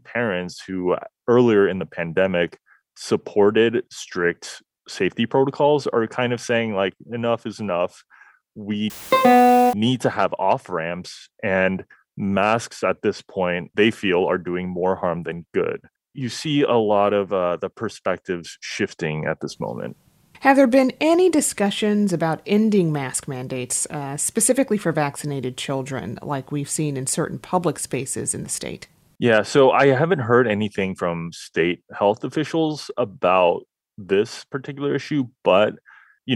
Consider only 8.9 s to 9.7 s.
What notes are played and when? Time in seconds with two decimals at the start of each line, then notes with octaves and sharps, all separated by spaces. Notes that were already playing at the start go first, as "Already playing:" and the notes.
9.12 C5
9.25 B3